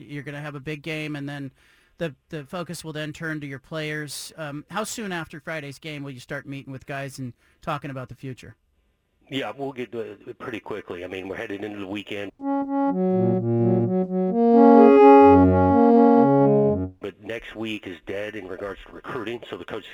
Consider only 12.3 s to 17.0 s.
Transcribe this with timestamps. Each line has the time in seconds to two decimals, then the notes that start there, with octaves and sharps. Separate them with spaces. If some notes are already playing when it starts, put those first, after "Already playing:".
12.42 C#4
12.65 C#4
12.89 F#3
13.13 A#2
13.36 A#2
13.60 F#3
13.82 F#3
14.06 F#3
14.29 A#3
14.53 C#4
14.76 G#4
15.00 C#4
15.23 F#2
15.47 C#4
15.71 A#3
15.93 C#4
16.17 C#3
16.40 G#3
16.64 F#2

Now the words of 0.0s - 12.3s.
you're going to have a big game, and then the the focus will then turn to your players. Um, how soon after Friday's game will you start meeting with guys and talking about the future? Yeah, we'll get to it pretty quickly. I mean, we're headed into the weekend,